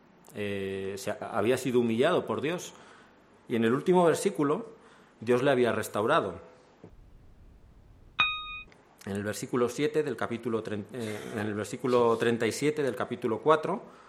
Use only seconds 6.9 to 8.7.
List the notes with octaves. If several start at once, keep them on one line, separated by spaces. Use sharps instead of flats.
D#6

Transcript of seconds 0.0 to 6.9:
eh, había sido humillado por Dios. Y en el último versículo, Dios le había restaurado.